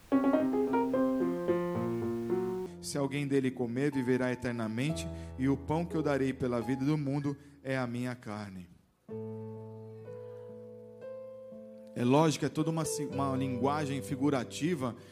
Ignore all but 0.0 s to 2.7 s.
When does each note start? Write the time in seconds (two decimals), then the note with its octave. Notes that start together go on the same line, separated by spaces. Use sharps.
0.12 C3 C#4
0.24 C#4
0.33 D#4
0.40 C3
0.53 G#4
0.67 C3
0.73 A#4
0.93 C3 C5
1.20 F3
1.48 F3
1.75 A#2
2.02 A#2
2.30 F#3